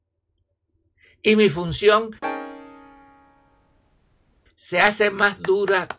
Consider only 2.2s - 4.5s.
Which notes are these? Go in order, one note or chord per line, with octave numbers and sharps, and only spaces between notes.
C#4 D#4 G#4 A#4 G5 A5